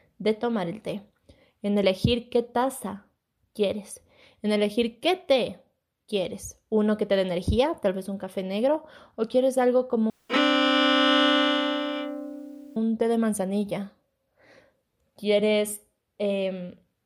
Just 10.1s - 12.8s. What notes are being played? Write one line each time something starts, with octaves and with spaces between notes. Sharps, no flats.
C4 D4